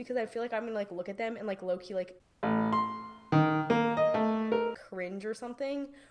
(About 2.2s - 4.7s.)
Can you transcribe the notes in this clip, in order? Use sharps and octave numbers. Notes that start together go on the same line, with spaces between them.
A1
C6
D#3
A#3
D#5
A3
A#4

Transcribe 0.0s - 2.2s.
because I feel like I'm gonna like look at them and like low key like